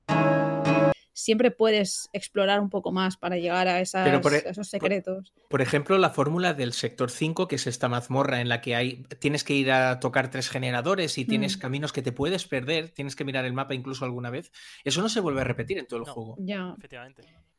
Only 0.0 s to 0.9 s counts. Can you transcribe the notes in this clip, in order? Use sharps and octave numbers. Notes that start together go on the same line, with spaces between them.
D#3 G#3 C#4 E4
D#3 G#3 C#4 E4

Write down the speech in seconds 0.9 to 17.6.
siempre puedes explorar un poco más para llegar a, esas, Pero por e- a esos secretos. Por ejemplo, la fórmula del sector 5, que es esta mazmorra en la que hay tienes que ir a tocar tres generadores y tienes Mm. caminos que te puedes perder, tienes que mirar el mapa incluso alguna vez. Eso no se vuelve a repetir en todo el No. juego. Ya, Efectivamente.